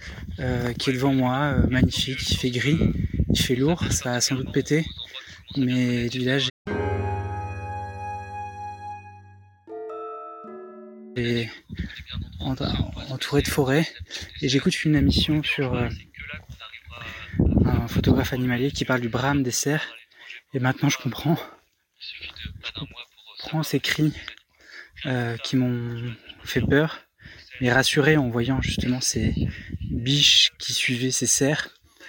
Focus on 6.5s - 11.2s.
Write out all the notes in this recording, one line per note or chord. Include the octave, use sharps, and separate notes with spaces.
E2 G2 G#3 G#5 G6 C7 C#7
E4 A4 F5
D#5 D#6 E6
A3 F#4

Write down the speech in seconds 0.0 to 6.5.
euh, qui est devant moi, euh, magnifique, il fait gris, il fait lourd, ça a sans doute pété, mais le village